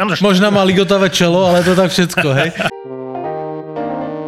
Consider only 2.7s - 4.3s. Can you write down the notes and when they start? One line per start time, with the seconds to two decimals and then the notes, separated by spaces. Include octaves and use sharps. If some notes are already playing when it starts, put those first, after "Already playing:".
Already playing: G4 A#4
2.85 C3
3.15 F4
3.24 D#3 D#4 G4
3.63 D#3
3.76 A#3 D4
3.90 C4
4.01 D4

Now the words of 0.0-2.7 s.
Možná má ligotavé čelo, ale to tak všetko, hej.